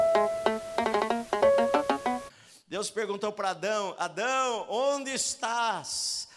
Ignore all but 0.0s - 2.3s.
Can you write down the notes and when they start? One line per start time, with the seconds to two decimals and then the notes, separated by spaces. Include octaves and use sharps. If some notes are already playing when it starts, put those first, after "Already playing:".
Already playing: E5
0.15 G#3
0.46 A3
0.78 A#3
0.86 A3
0.94 G#3
1.02 A3
1.10 A#3
1.33 G#3
1.42 A3 C#5
1.58 A#3
1.74 D3 D4
1.89 C#3 C#4
2.06 B3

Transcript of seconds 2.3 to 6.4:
Deus perguntou para Adão: Adão, onde estás?